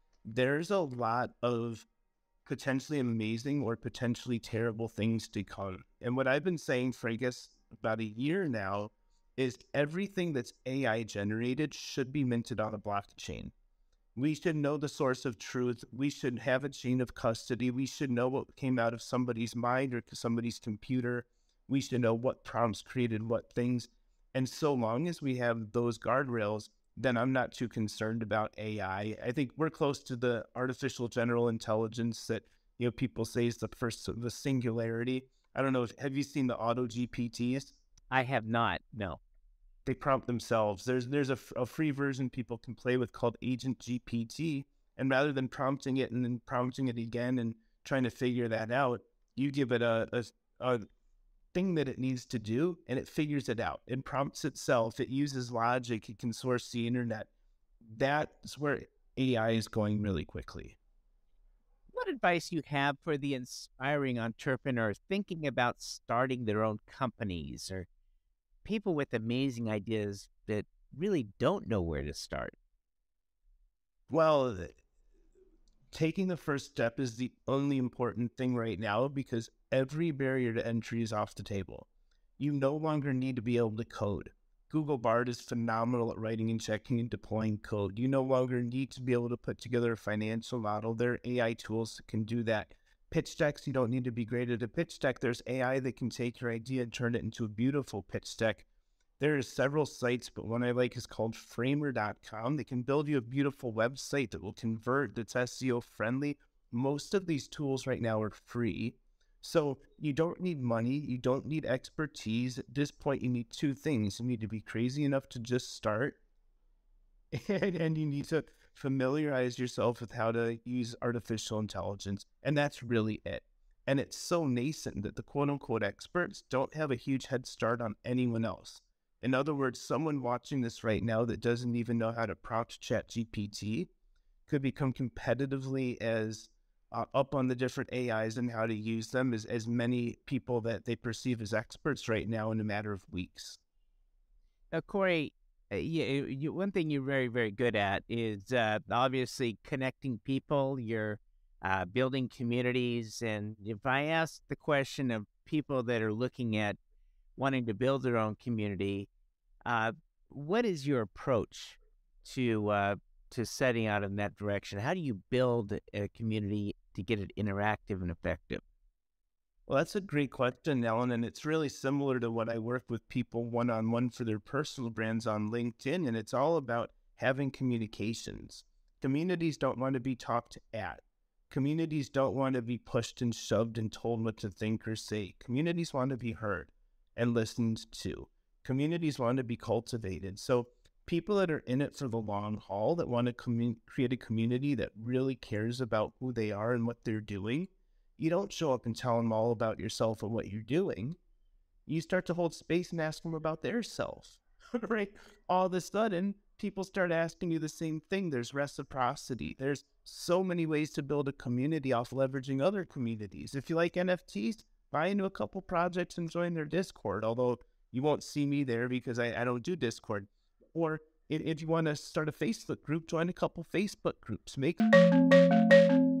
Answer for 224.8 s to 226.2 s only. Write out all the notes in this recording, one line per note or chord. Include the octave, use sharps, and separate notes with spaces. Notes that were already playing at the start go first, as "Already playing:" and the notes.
Already playing: A3
F3 C#5
C4
F3 C#5
A3
F3 C#5
C4